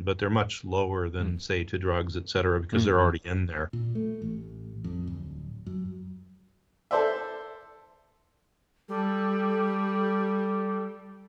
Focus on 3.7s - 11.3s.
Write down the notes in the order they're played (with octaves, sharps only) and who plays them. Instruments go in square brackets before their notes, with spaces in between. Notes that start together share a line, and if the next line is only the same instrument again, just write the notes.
[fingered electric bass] A#2
A3
A1
F2
D1
F#2
[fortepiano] A4 C5 D5 E5
[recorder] G3 [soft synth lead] A4